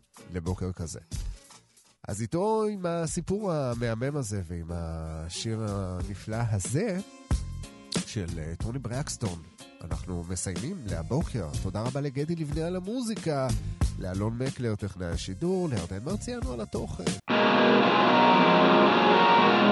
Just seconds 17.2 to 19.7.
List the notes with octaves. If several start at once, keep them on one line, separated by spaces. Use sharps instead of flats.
B2 G#3 A#3
B2 F#3 F4 G#4
F#4 A#4
F2 F3 G#3
A#2 F#3 F4 G#4
F#4 A#4
B2 G#3 F#4
F4